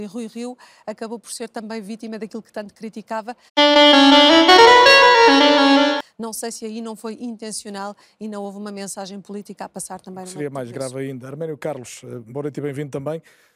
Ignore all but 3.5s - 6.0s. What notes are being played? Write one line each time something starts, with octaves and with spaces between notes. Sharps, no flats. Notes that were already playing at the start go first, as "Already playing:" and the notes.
D4
D4
C#4
D4
E4
F#4
A#4
B4
C#5
B4
A#4
C#4
D4
C#4
D4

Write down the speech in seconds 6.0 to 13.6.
Não sei se aí não foi intencional e não houve uma mensagem política a passar também. Seria mais grave ainda. Arménio Carlos, eh, boa noite e bem-vindo também